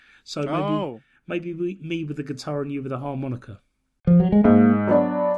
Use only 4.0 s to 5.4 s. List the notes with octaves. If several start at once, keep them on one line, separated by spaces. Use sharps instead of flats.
F3
F#3
G#3
G#2 A#3
F#3 B3 D4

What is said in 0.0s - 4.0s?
So maybe Oh. maybe we, me with the guitar and you with the harmonica.